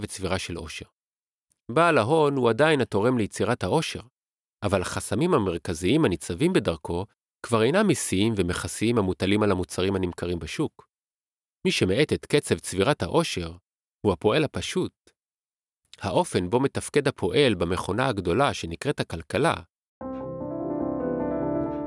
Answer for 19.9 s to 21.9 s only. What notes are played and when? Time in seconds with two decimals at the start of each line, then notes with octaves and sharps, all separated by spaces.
20.01 C2 C4
20.20 C3 E3 C4
20.40 C2 D4
20.50 E4
20.60 C3 E3 F4
20.70 D4
20.80 C2 C4
21.00 C3 E3 B3
21.20 C2 D4
21.31 E4
21.40 C3 E3 D4
21.55 D2 E4
21.66 D4